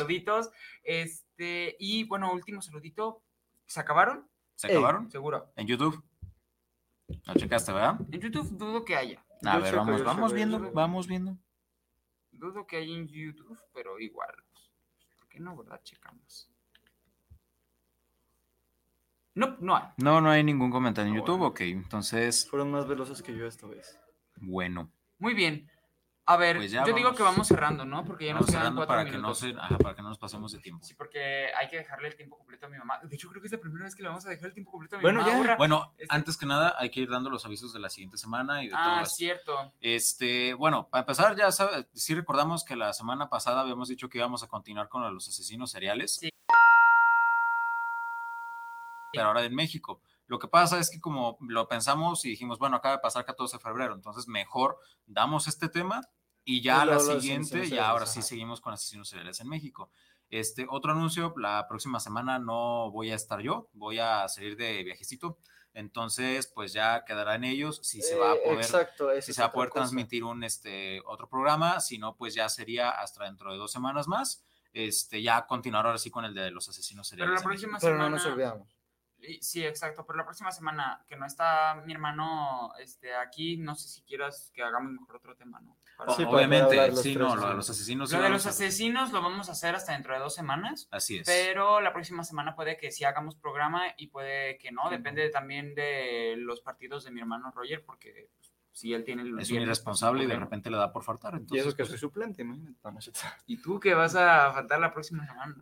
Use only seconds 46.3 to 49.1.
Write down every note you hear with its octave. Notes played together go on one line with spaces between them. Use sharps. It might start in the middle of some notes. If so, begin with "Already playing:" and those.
A#5 F6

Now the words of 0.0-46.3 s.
Saluditos. Este, y bueno, último saludito. ¿Se acabaron? ¿Se acabaron? Seguro. En YouTube. ¿Lo checaste, verdad? En YouTube dudo que haya. A Yo ver, checo, vamos, vamos viendo, checo. vamos viendo. Dudo que haya en YouTube, pero igual. pues, ¿Por qué no, verdad? Checamos. No, no hay. No, no hay ningún comentario en YouTube, bueno. ok. Entonces, Fueron más veloces que yo esta vez. bueno. Muy bien. A ver, Pues yo digo vamos. que vamos cerrando, ¿no? Porque ya Vamos nos quedan cuatro para que, no minutos. se, ajá, para que no nos pasemos de tiempo. Sí, porque hay que dejarle el tiempo completo a mi mamá. De hecho, creo que es la primera vez que le vamos a dejar el tiempo completo a mi Bueno, mamá. ya. Ahora- Bueno, Este- antes que nada, hay que ir dando los avisos de la siguiente semana y de todo Ah, esto. cierto. Este, bueno, para empezar, ya sabes, sí recordamos que la semana pasada habíamos dicho que íbamos a continuar con los asesinos seriales, Sí.